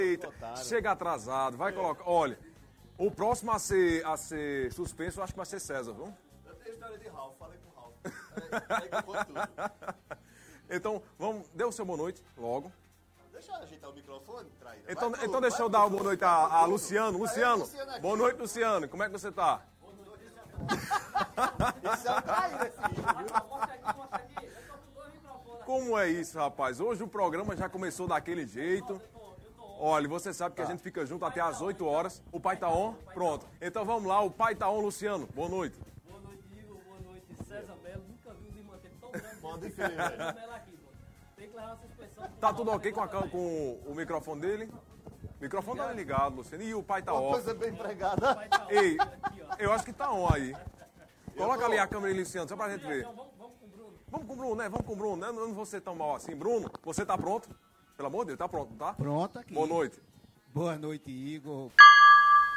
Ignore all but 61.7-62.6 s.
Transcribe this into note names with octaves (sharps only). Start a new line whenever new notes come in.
D6 G#6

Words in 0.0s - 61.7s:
Eita, chega atrasado. Vai colocar. Olha, o próximo a ser, a ser suspenso, eu acho que vai ser César, viu? a história de Ralph, falei com o. Aí tudo. Então, vamos, dê o seu boa noite logo. Deixa eu ajeitar o microfone, traíra. Então, Vai, então vai, deixa eu vai, dar uma boa noite vai, a, a vai, Luciano. vai, Luciano, Luciano aqui. boa noite, Luciano. Como é que você tá? Isso é um traíra, filho. Como é isso, rapaz? Hoje o programa já começou daquele jeito. Olha, você sabe que a gente fica junto até às 8 horas. O pai tá on? Pronto. Então vamos lá, o pai tá on, Luciano. Boa noite. Boa noite, Igor. Boa noite, César Belo. Nunca vi um de manter tão grande. Aqui, mano. Tem que levar essa expressão. Tá tudo ok com, a, com o microfone dele? O microfone tá ligado, Luciano. E o pai tá Uma off. coisa bem empregada. Tá Ei, aqui, ó. eu acho que tá on aí. Coloca ali a câmera, Luciano, só pra gente ver. Vamos, vamos com o Bruno. Né? Vamos com o Bruno, né? Eu não vou ser tão mal assim. Bruno, você tá pronto? Pelo amor de Deus, tá pronto, tá? Pronto aqui. Boa noite. Boa noite, Igor.